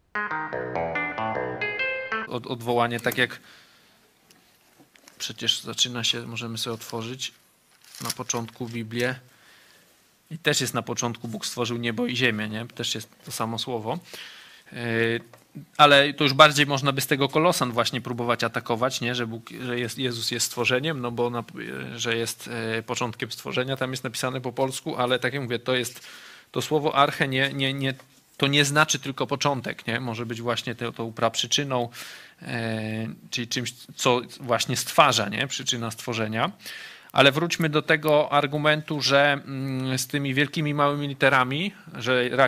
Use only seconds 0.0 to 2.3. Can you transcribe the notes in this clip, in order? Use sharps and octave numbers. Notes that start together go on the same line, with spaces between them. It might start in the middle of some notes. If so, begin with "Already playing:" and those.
G#3
D#3
B1
E2
D4
A2
B1
G#4
C5
A3